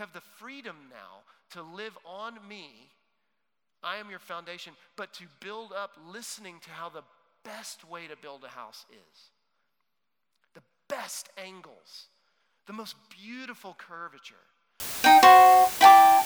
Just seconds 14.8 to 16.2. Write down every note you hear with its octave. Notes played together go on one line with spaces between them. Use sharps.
D#4 G5
F#4 C5
E4 G5 A5 D6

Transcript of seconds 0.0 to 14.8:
have the freedom now to live on me. I am your foundation, but to build up listening to how the best way to build a house is. The best angles, the most beautiful curvature